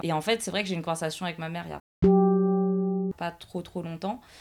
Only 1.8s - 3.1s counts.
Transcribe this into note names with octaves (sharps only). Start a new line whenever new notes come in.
F#3 G4